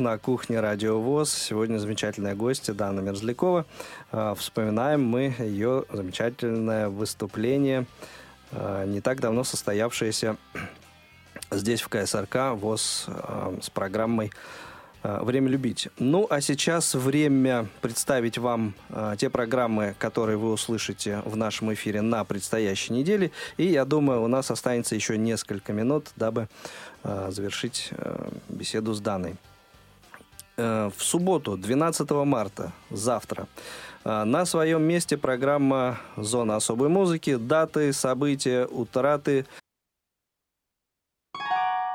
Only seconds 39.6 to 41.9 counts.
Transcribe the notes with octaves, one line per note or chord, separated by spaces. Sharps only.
C#6
G#5
A#5
F#5
D6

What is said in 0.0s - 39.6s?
На кухне Радио ВОЗ сегодня замечательная гостья Дана Мерзлякова. А, вспоминаем мы ее замечательное выступление, а, не так давно состоявшееся здесь в КСРК ВОЗ э, с программой «Время любить». Ну, а сейчас время представить вам э, те программы, которые вы услышите в нашем эфире на предстоящей неделе. И я думаю, у нас останется еще несколько минут, дабы э, завершить э, беседу с Даной. Э, в субботу, 12 марта, завтра, э, на своем месте программа «Зона особой музыки», даты, события, утраты.